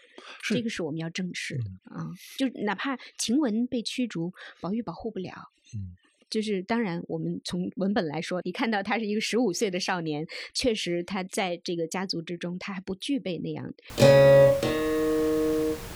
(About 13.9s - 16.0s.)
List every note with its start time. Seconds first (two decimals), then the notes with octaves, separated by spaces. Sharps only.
13.98 D2 C#3 C#4
14.63 D#3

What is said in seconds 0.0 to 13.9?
这个是我们要正视的啊。就哪怕晴雯被驱逐，宝玉保护不了。嗯，就是当然，我们从文本来说，你看到他是一个十五岁的少年，确实他在这个家族之中，他还不具备那样